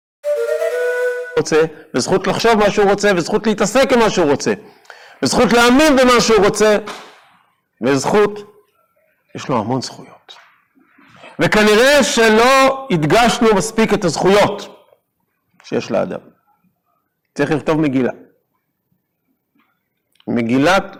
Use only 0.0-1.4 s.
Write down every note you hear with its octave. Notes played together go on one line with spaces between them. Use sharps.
D5
A#4
D#5
E5
B4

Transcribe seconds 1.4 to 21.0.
רוצה, וזכות לחשוב מה שהוא רוצה, וזכות להתעסק עם מה שהוא רוצה, וזכות להאמין במה שהוא רוצה, וזכות, יש לו המון זכויות. וכנראה שלא הדגשנו מספיק את הזכויות שיש לאדם. צריך לכתוב מגילה. מגילת